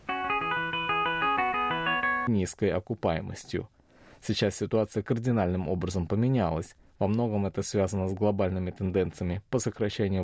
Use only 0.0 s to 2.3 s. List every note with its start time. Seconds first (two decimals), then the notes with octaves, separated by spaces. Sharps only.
0.09 C#4 F#4
0.24 C#4
0.30 G#4
0.41 E3 G#4
0.51 B4
0.57 E3
0.73 E3 B4
0.89 E3 G#4
1.05 E3 B4
1.21 C#4 G#4
1.37 B3 F#4
1.53 B3 G#4
1.70 E3 B4
1.86 B3 C#5
2.03 B3 C#5